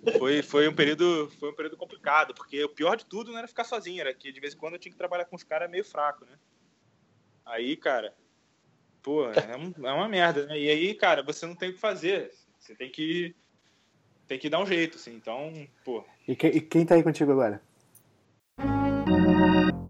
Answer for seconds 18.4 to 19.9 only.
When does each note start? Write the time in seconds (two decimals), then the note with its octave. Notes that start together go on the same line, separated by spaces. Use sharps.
18.60 G#1 C#4
19.07 F1 F2 F#3 D#4 A#5